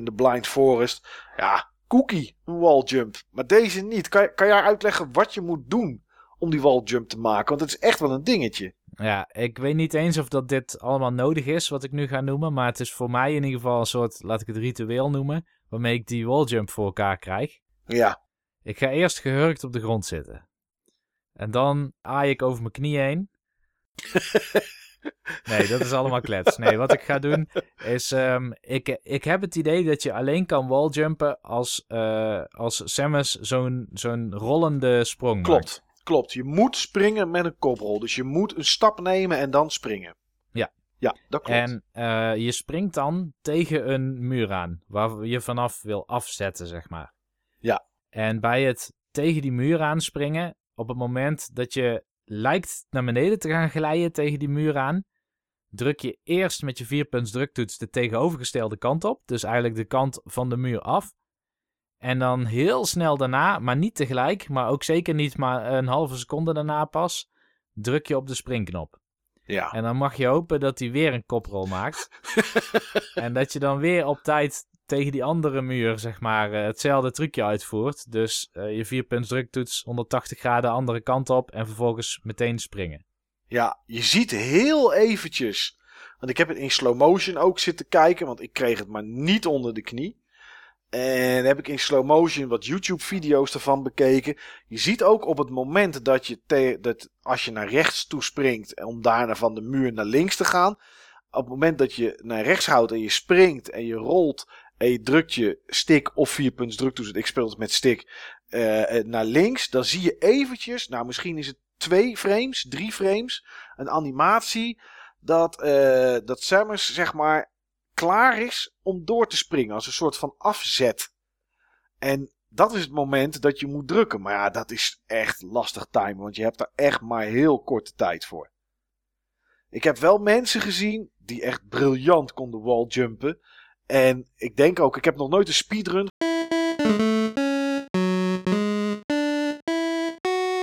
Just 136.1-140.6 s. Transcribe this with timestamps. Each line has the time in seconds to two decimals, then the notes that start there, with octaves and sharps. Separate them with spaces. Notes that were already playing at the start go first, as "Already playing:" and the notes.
136.21 E4
136.51 E4
136.79 D4
136.85 A3
136.89 G#3
136.99 A3
137.37 C#4
137.94 F#3
138.47 F#3
138.52 G#3
139.10 D4
139.68 E4
140.25 F#4